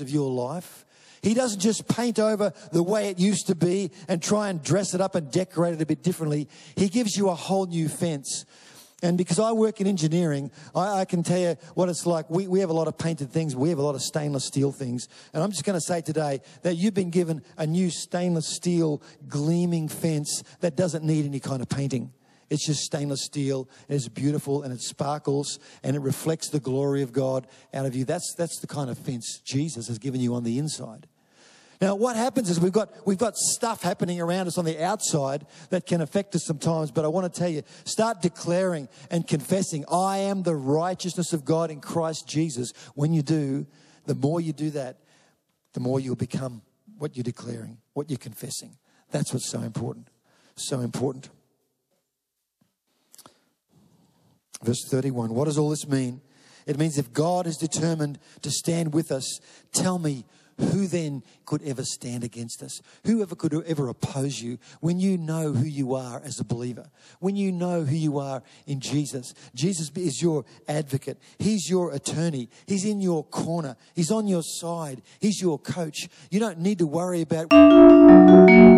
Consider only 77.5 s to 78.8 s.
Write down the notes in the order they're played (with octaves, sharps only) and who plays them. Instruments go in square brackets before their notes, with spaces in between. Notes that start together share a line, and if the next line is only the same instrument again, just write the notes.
[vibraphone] D4 E5
F4
D4
F#3
F#4
A#3